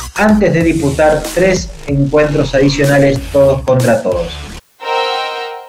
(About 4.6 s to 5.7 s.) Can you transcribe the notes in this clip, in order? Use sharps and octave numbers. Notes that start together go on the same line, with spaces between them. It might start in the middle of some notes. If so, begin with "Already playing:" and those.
A#4 C5 D#5 F#5 G5 E6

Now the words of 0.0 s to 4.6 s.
antes de disputar tres encuentros adicionales todos contra todos.